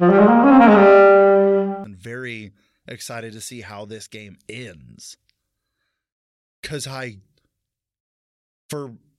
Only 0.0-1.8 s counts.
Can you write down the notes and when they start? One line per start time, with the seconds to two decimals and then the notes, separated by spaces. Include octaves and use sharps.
0.01 F3
0.10 G3
0.19 G#3
0.28 A#3
0.44 C#4
0.51 C4
0.59 A#3
0.68 G#3
0.76 G3